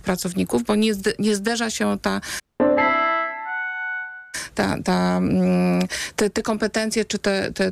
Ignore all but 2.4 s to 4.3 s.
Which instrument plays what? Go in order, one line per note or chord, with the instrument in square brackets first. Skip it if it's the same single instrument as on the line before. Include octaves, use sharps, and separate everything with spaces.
[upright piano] C4 D4
[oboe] E4 [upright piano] A5 C7
[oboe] F#5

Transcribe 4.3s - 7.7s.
ta, ta, mm, te, te kompetencje czy te, te,